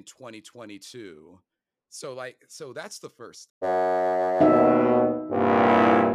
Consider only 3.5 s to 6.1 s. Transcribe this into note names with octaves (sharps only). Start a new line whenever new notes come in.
F#2
D#2 B2 D#4 E5
C2 G2 A#2
E4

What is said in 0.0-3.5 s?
2022 so like so that's the first